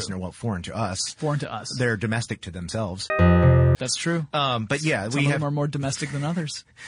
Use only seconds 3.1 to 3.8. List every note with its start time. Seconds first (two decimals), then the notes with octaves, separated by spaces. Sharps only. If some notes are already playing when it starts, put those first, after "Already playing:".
Already playing: G4 D#5
3.19 F2
3.42 C3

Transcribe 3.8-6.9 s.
That's true. Um, but yeah, Some we of have. them are more domestic than others.